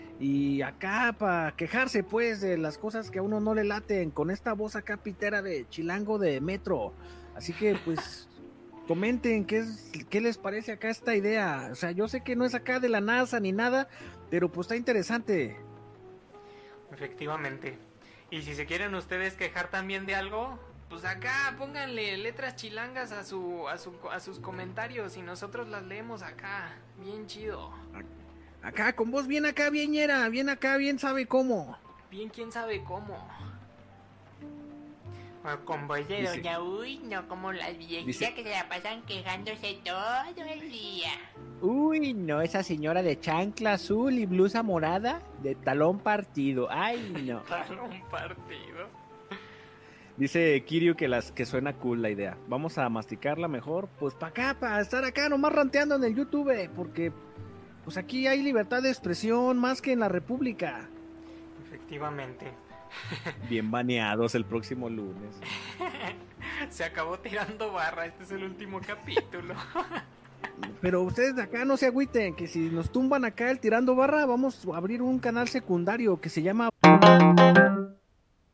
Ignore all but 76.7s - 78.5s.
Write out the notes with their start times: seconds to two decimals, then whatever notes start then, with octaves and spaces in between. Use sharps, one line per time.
76.83 D#3 F3
76.93 G3
77.02 F3 G#3 C4
77.20 D#3
77.37 G#3 C4
77.55 C3 G3